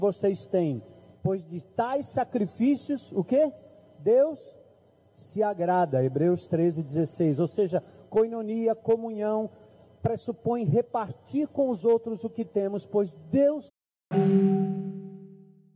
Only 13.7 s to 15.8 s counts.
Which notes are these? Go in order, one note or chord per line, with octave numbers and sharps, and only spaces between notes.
D#3 F#3 G3 G4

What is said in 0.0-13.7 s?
vocês têm, pois de tais sacrifícios, o que? Deus se agrada, Hebreus 13, 16, ou seja, coinonia, comunhão, pressupõe repartir com os outros o que temos, pois Deus